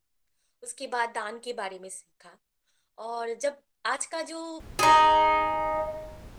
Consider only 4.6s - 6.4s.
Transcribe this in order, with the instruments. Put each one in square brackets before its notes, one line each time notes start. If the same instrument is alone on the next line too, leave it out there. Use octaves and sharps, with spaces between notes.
[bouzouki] D#4 G#4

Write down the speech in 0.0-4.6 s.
उसके बाद दान के बारे में सीखा। और जब आज का जो